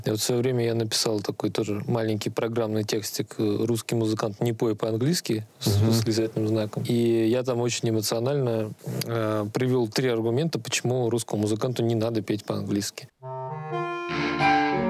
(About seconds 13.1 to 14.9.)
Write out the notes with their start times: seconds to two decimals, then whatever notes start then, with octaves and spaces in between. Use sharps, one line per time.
13.22 C3
13.49 D#3
13.72 F4
14.10 D#2 D3
14.40 D3 G5 B5 D7
14.72 F#3 A#3